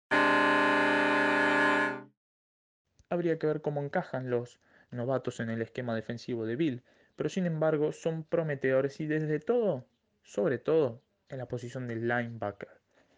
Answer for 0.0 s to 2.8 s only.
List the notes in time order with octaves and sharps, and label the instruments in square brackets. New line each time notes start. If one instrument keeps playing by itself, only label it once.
[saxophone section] C3 G#3 D4